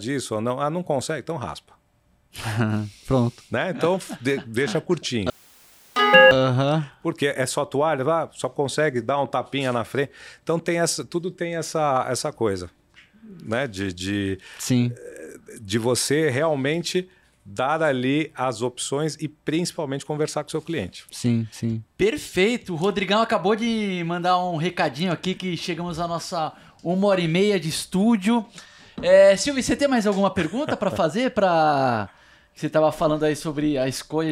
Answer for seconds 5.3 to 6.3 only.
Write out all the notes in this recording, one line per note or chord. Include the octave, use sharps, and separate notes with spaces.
B3 G#4
C5 G#6 F7